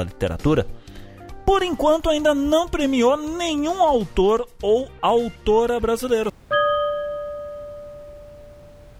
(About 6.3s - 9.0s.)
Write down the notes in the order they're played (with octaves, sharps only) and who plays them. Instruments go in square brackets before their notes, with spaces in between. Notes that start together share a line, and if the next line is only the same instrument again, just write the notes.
[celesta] D5 D#6 G#6 G7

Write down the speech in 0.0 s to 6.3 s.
Literatura, por enquanto ainda não premiou nenhum autor ou autora brasileiro.